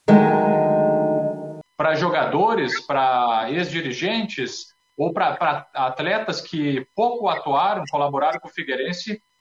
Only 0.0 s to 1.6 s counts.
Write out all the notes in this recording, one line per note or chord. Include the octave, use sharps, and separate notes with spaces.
D3 D#3 F#3 G#3 A3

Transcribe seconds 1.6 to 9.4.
para jogadores, para ex-dirigentes, ou para atletas que pouco atuaram, colaboraram com o Figueirense